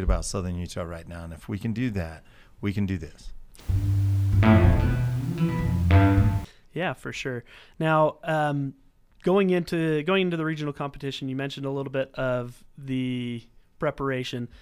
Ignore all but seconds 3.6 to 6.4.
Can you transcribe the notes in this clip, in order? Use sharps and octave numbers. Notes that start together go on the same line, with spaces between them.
G2
G2
A2
F2
B2
C3
B2
F3
E3
B2
F2
G2
A2